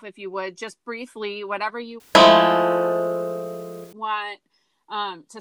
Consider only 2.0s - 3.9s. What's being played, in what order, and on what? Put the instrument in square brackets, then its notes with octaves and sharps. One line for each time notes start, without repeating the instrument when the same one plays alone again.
[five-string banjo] F3 G#3 A3 E4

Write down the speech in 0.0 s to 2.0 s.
if you would, just briefly, whatever you